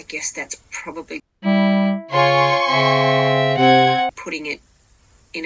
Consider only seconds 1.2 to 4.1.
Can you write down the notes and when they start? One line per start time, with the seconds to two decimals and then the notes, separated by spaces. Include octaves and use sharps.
1.44 G3 E4
2.11 C#3 F4 C#5 G#5 C6 C#6
2.69 C#3 C4 E5
3.57 C3 C4 F#5 G#6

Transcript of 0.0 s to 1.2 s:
guess that's probably